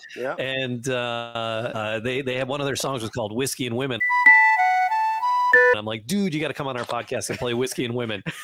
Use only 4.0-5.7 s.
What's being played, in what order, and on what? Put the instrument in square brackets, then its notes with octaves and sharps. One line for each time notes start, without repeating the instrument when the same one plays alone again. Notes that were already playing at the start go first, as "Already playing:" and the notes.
Already playing: [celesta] B6
[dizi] B5
[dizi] A5 [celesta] B6
[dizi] F#5
A5
B5
[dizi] B4 [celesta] A6